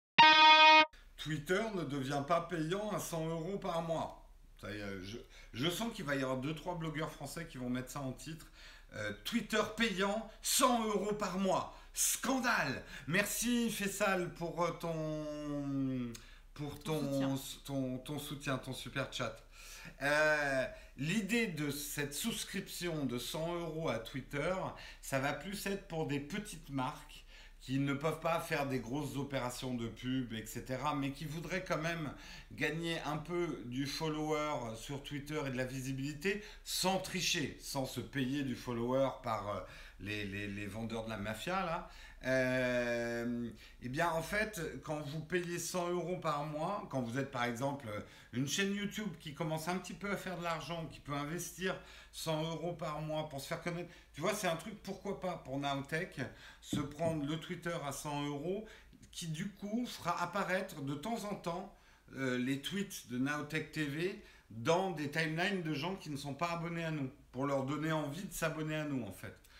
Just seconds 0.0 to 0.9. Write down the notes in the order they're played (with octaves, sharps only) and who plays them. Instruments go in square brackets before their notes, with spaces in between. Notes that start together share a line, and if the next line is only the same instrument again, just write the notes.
[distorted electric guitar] D#5 A#5